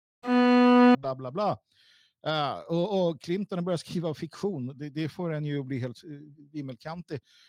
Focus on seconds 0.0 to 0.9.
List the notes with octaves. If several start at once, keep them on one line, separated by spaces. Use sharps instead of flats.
B3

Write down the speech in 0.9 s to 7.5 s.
bla bla bla. Uh, och, och Clinton har börjat skriva fiktion. Det, det får en ju bli helt eh, uh, vimmelkantig.